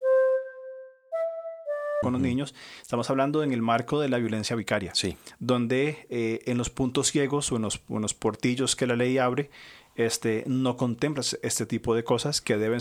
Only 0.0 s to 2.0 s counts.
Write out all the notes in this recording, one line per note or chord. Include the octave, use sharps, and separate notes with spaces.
C5
E5
D5